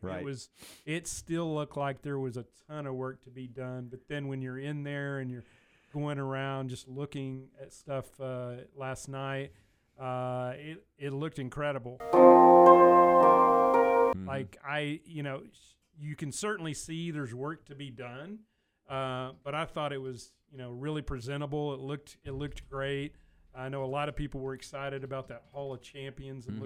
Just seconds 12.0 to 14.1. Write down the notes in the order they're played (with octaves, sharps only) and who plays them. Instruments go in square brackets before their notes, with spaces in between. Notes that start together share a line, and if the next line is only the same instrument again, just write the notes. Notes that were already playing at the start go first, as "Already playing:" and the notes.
Already playing: [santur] A#3 D#5 F5
F3 C4 D#4
C5
A#3 D#4
A#4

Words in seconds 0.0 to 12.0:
Right. It was it still looked like there was a ton of work to be done. But then when you're in there and you're going around just looking at stuff uh, last night, uh, it it looked incredible.